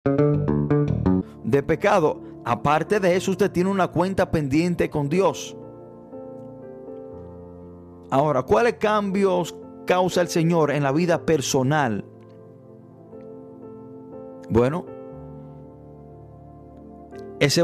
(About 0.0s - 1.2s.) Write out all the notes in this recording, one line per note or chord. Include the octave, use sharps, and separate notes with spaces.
C#3
D3
G1
D2
D3
D#1
F#2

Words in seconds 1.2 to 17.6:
de pecado. Aparte de eso, usted tiene una cuenta pendiente con Dios. Ahora, ¿cuáles cambios causa el Señor en la vida personal? ese